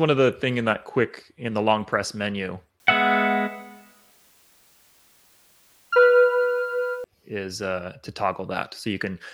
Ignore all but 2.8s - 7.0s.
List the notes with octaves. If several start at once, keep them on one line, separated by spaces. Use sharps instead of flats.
G#3 B3 E5 F#5
B4 F6